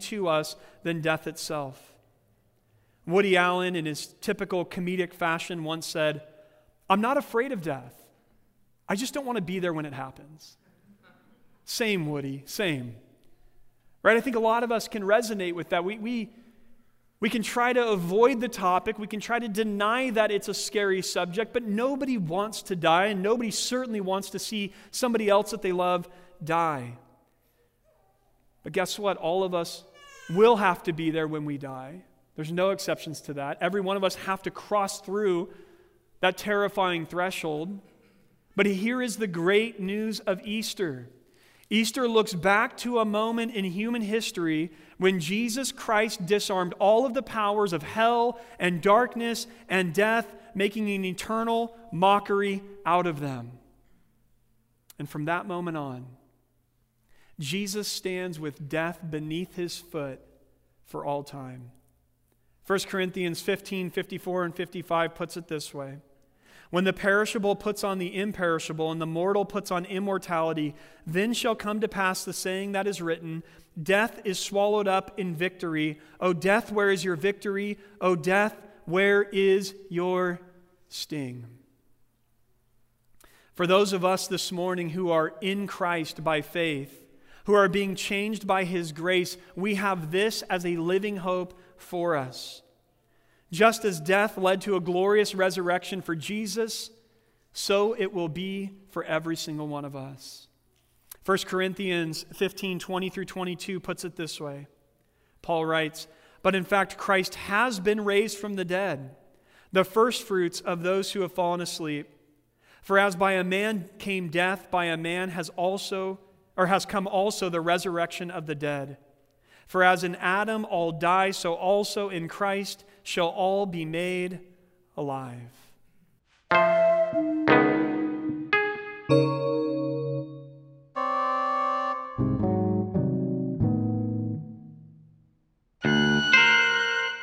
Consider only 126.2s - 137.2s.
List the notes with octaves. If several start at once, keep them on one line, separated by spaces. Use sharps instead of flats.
F3 C5 E5
D#4
C#2 D#3 B3
G#4
C#3 D#4 A#4 C#5
C4 C#5 D5
C2 G#2 C3 G#3
G#2 F#3
C3 D#3 F#3 G3
A2 D#3 B3
D2 F#6
A#4 C5